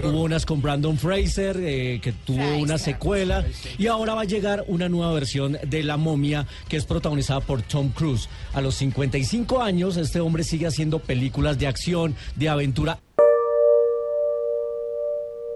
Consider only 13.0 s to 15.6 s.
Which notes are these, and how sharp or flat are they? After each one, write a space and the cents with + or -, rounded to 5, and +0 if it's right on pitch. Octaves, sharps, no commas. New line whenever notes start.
A#4 +20 D5 +0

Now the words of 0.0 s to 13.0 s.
Hubo unas con Brandon Fraser eh, que tuvo una secuela y ahora va a llegar una nueva versión de La Momia que es protagonizada por Tom Cruise. A los 55 años este hombre sigue haciendo películas de acción, de aventura.